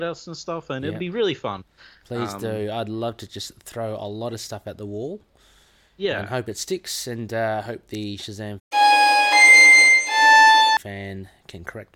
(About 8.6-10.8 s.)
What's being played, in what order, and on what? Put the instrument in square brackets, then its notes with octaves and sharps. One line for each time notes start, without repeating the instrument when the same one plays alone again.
[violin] G#5
C7
A5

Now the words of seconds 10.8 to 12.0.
fan can correct